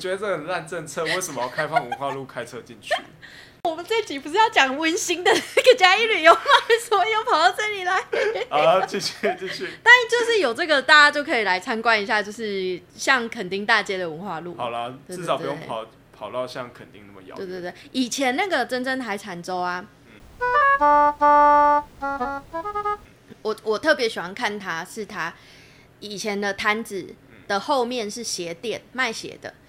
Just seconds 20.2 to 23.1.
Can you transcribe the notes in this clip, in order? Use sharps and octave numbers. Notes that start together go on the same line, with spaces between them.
B4
D5
C#5
D4
D4
C#4
B3
C#4
E4
G#4
G#4
G#4